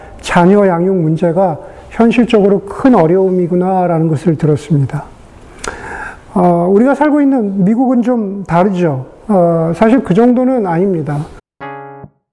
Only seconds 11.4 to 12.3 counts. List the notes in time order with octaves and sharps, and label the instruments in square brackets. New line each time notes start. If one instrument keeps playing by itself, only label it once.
[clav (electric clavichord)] C#3 C#4 D4 G#4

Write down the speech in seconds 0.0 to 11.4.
자녀 양육 문제가 현실적으로 큰 어려움이구나라는 것을 들었습니다. 어, 우리가 살고 있는 미국은 좀 다르죠. 어, 사실 그 정도는 아닙니다.